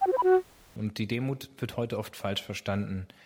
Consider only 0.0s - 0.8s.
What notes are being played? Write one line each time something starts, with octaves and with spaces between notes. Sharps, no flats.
G5
F#4
C5
B5
F#4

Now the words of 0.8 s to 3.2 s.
Und die Demut wird heute oft falsch verstanden,